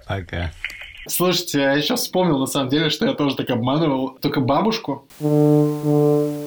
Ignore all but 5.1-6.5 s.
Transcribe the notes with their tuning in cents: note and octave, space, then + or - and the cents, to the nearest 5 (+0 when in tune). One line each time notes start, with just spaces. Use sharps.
D3 +25
D3 +10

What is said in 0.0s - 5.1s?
Пока. Слушайте, я сейчас вспомнил, на самом деле, что я тоже так обманывал. Только бабушку.